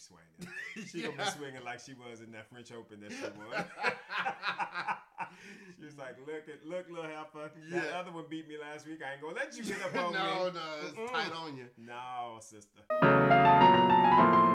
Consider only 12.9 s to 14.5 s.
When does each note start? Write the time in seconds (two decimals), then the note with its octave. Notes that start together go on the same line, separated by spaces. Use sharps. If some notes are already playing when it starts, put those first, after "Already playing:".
Already playing: D#5
13.02 E2 C#3 F#3 A3
13.31 F5
13.45 A5
13.60 A#2 F#3 B3 A#5
13.74 A#5
13.90 A5
14.04 G#5
14.12 B5
14.18 A2 F3 A#3 C6
14.33 C6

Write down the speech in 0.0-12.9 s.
swinging. She gonna be swinging like she was in that French Open that she won. She was like, "Look at look, little heifer. That other one beat me last week. I ain't gonna let you get up on no, me. no, no, it's Mm-mm. tight on you. No, sister.